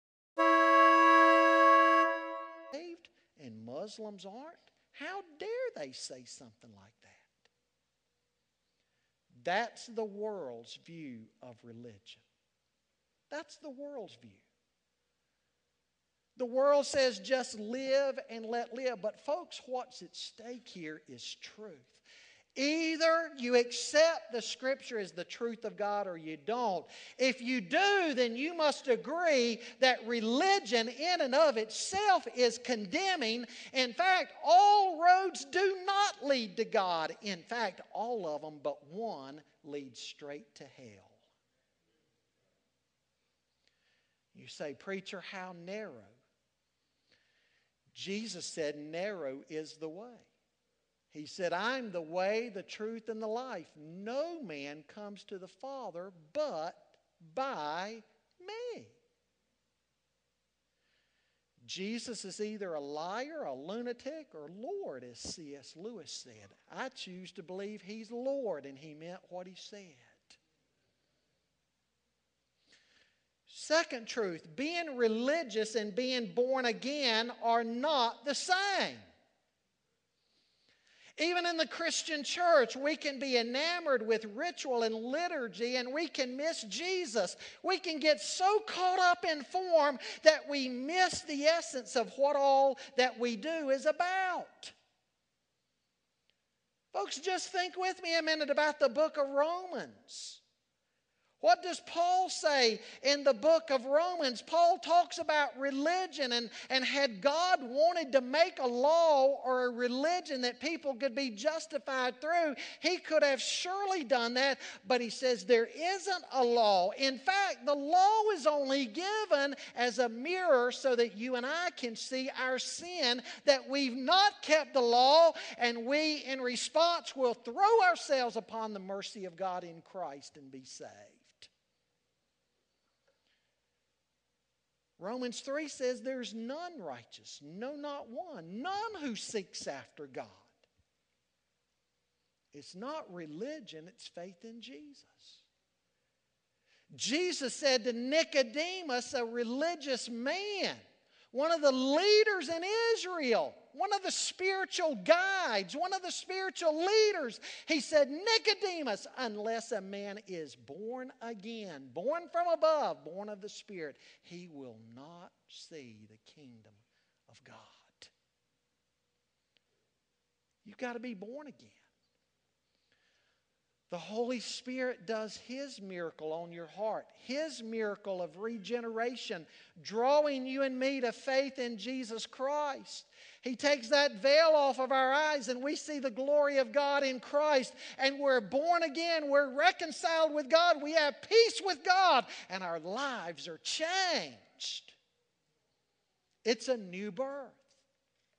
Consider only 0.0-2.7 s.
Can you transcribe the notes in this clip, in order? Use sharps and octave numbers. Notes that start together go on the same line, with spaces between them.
E4 C#5